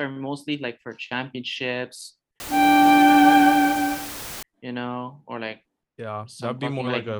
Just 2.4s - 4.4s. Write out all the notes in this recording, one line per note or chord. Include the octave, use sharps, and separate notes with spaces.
D4 G5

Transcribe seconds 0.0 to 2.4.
are mostly like for championships,